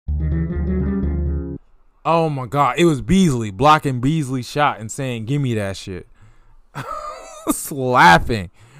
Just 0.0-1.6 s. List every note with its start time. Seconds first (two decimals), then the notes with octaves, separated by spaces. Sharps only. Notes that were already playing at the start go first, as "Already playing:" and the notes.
0.08 D2
0.20 D#3
0.31 C#3 E3
0.50 F3
0.55 D2
0.67 F#3
0.80 C#3
0.86 G3
1.03 D2 F3
1.26 C#3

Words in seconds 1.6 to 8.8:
oh my god, it was Beasley blocking Beasley's shot and saying, Give me that shit. I laughing.